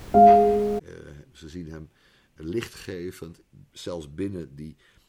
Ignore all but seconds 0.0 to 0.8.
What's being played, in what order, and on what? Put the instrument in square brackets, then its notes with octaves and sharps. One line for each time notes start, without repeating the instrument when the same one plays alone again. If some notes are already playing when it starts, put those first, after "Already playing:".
[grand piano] G#3 F5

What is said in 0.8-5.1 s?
Uh, ze zien hem lichtgevend, zelfs binnen die